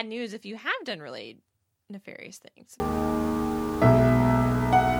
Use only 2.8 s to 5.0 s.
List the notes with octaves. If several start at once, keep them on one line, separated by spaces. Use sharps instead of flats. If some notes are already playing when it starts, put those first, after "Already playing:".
Already playing: D#2 D#3 G#3
B1 B2 G#3 E5
F#5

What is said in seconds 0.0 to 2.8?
news if you have done really nefarious things,